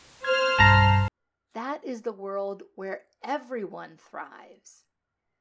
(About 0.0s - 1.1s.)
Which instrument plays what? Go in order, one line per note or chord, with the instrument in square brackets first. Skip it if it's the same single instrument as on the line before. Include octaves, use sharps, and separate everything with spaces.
[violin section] C5 F6 [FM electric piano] G#6
[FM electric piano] B1 G2 C7 [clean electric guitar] A5 A#5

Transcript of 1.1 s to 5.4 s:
That is the world where everyone thrives.